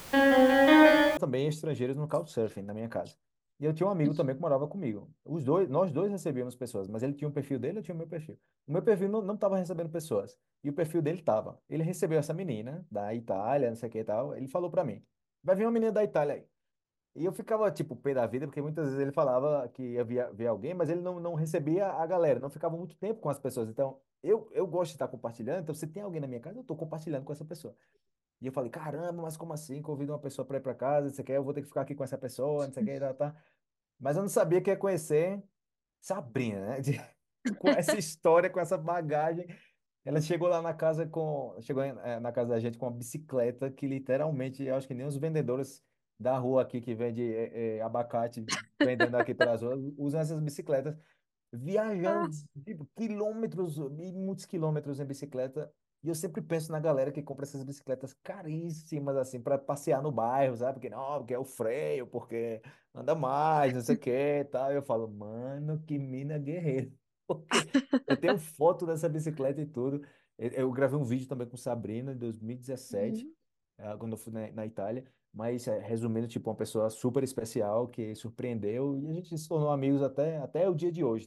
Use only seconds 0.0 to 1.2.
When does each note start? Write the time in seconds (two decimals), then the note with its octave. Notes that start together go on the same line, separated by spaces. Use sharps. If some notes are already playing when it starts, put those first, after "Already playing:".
0.13 C#4
0.31 C4
0.49 C#4
0.67 D#4
0.85 D4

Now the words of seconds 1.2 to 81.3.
também estrangeiros no Couchsurfing na minha casa. E eu tinha um amigo também que morava comigo. Os dois, nós dois recebíamos pessoas, mas ele tinha um perfil dele, eu tinha o meu perfil. O meu perfil não estava recebendo pessoas, e o perfil dele estava. Ele recebeu essa menina da Itália, não sei o que e tal. Ele falou para mim: vai vir uma menina da Itália aí. E eu ficava, tipo, pé da vida, porque muitas vezes ele falava que ia ver, ver alguém, mas ele não, não recebia a galera, não ficava muito tempo com as pessoas. Então, eu, eu gosto de estar compartilhando, então se tem alguém na minha casa, eu estou compartilhando com essa pessoa. E eu falei, caramba, mas como assim? Convido uma pessoa para ir para casa, você quer, eu vou ter que ficar aqui com essa pessoa, não sei o que, tá, tá. Mas eu não sabia que ia conhecer Sabrina, né? De- com essa história, com essa bagagem. Ela chegou lá na casa com, chegou eh, na casa da gente com uma bicicleta que literalmente, eu acho que nem os vendedores da rua aqui que vende eh, eh, abacate vendendo aqui pelas ruas usam essas bicicletas Ah, viajando tipo, quilômetros e muitos quilômetros em bicicleta. E eu sempre penso na galera que compra essas bicicletas caríssimas, assim, para passear no bairro, sabe? Porque não, porque é o freio, porque anda mais, não sei o que e tal. Eu falo, mano, que mina guerreira. Porque eu tenho foto dessa bicicleta e tudo. Eu eu gravei um vídeo também com Sabrina em 2017, uhum. ah, quando eu fui na, na Itália. Mas, é, resumindo, tipo, uma pessoa super especial que surpreendeu e a gente se tornou amigos até, até o dia de hoje,